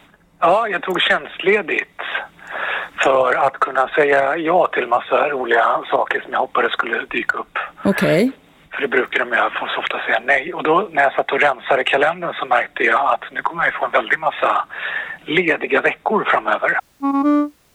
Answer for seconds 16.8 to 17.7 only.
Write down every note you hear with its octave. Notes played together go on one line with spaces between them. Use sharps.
C#4
C#4
D4